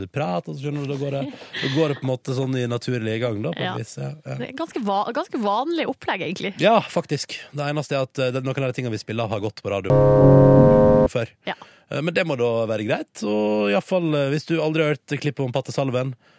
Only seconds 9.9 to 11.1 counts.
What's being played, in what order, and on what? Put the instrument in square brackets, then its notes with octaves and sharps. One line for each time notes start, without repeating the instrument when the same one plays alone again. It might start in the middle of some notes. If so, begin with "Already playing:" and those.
Already playing: [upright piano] C#2 [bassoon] G#2
[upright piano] C#3 F#3 C#4
D#2